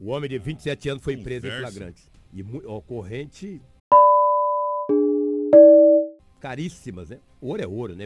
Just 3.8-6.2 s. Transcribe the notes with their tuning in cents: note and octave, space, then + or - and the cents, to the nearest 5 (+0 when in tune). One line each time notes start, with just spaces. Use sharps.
D5 +0 B5 +20
D4 +0 G#4 +0
E4 -45 D5 +0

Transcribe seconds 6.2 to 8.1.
caríssimas, né? Ouro é ouro, né?